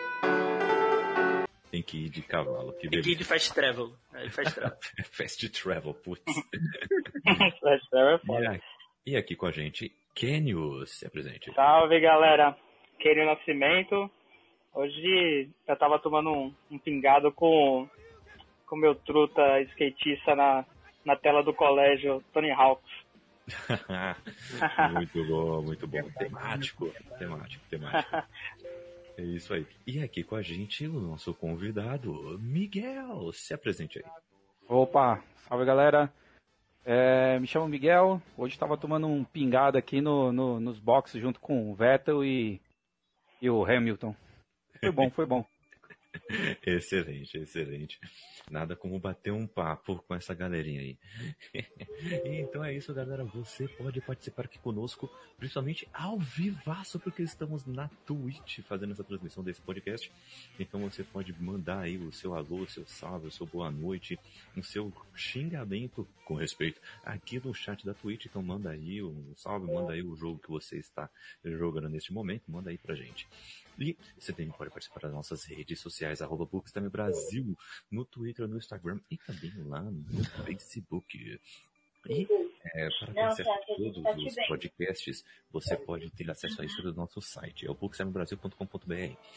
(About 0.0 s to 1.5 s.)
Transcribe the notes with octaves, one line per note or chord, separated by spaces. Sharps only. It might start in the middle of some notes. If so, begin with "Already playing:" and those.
Already playing: B4
D3 F#3 A3
G4
A4
A4
G4
C#3 F#3 A3 F#4